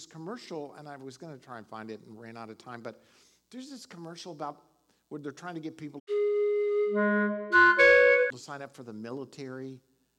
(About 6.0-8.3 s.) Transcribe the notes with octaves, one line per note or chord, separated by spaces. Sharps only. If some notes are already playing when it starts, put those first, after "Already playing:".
G#4
G#3
F4 F#6
B4 C#5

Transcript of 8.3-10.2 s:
to sign up for the military,